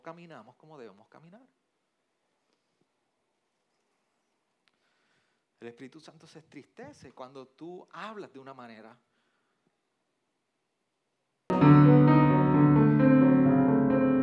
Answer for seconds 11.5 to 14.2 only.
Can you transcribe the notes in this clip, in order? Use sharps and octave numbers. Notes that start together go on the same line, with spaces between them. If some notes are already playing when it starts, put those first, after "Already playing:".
Already playing: F#3 B3 D#4
D3
B3
D#4
F#3
D3
A3
C4
F#3
C#3
A3
C4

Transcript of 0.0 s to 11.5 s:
caminamos como debemos caminar. El Espíritu Santo se entristece cuando tú hablas de una manera